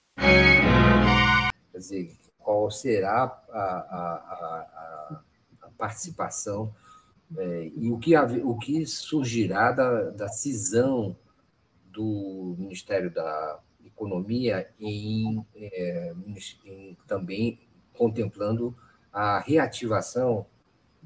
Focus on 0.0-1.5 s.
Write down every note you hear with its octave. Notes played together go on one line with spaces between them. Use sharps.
C#2 F#3 C#4 D#4 G#5 C#7
B1 G#2 B2 F3 G#3 A3
F#5 A#5 C6 D6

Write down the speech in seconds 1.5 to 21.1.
Quer dizer, qual será a, a, a participação é, e o que, o que surgirá da, da cisão do Ministério da Economia em, é, em também contemplando a reativação